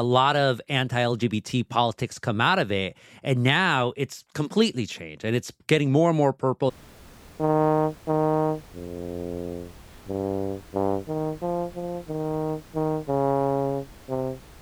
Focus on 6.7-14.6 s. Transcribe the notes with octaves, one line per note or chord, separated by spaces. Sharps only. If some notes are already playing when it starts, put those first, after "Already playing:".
D#3
D#3
F2
G2
G2
D#3
F3
F3
D#3
D#3
C#3
C3